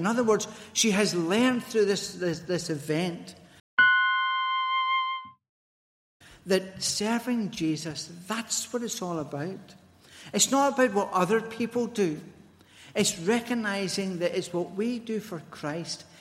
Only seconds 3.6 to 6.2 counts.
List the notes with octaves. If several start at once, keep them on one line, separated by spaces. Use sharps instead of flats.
C6 F#6